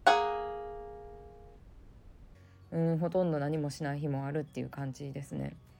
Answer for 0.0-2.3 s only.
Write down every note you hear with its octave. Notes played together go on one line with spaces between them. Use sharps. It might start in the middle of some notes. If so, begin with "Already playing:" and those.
A#3 G#4 F#5